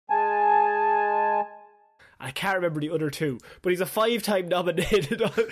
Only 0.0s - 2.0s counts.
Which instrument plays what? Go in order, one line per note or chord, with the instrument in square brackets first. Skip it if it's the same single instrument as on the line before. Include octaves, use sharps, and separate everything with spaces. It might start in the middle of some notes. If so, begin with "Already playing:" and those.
[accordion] G#3 G#5 A5